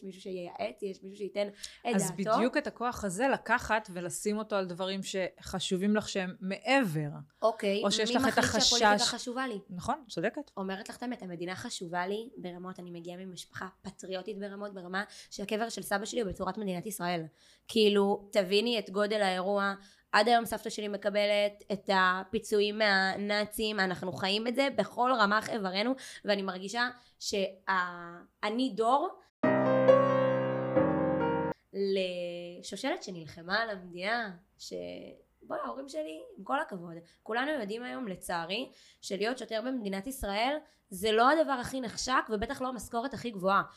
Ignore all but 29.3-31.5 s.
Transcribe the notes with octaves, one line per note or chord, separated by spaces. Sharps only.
C2 C3 G3 D#5
C5
C#5
C5
F2 D#3 G3 C#5
C5
A#4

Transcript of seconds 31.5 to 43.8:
לשושלת שנלחמה על המדינה, ש... בואי, ההורים שלי, עם כל הכבוד, כולנו יודעים היום, לצערי, שלהיות שוטר במדינת ישראל זה לא הדבר הכי נחשק, ובטח לא המשכורת הכי גבוהה.